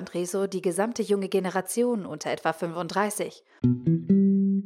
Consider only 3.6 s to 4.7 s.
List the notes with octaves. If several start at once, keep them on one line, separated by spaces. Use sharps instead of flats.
B2
E3
G3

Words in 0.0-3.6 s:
und Rezo die gesamte junge Generation unter etwa 35